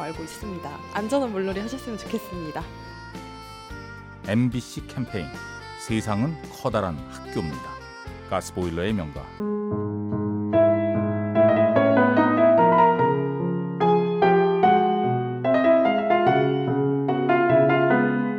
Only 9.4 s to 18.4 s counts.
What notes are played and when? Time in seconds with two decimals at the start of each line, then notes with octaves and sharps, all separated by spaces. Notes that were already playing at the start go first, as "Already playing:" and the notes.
Already playing: G#3
9.71 G#2
10.12 G#2
10.53 G#2 E4 E5
10.95 G#2
11.35 A2 E4 E5
11.49 D#5
11.56 E4 E5
11.76 A2 C#4 C#5
11.97 B3 B4
12.17 B3 D#4 D#5
12.37 E4 E5
12.57 F3 A#4 A#5
12.72 B5
12.78 A#4 A#5
12.99 C#3 A#4 A#5
13.40 F3
13.80 F3 G#4 G#5
14.22 F3 G4 G5
14.63 G#3 F#4 F#5
15.04 B2
15.44 C4 E5
15.54 D#5
15.64 E4 E5
15.85 G#3 F5
15.98 E5
16.10 F4 F5
16.26 C#3 F#4 F#5
16.67 C#3
17.08 B3 F#4 F#5
17.29 F4 F5
17.49 C#3 E4 E5
17.69 F4 F5
17.90 G#3 B3 B4